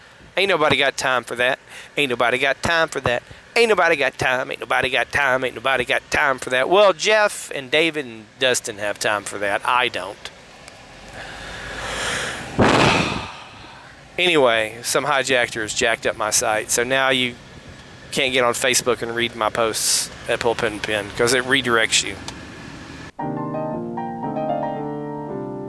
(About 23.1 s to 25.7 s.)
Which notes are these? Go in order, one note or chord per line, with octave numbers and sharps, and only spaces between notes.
C3 D#3 A#3 D4 G5 A#5
A5 C6
D#5 G5
A#2 F3 A#3
G5 A#5
D3 A3 C4 D#4 G5 A#5
D#5 G5
D5 F5
G5 A#5
D3 A3 D4
C3 G3 D4 F4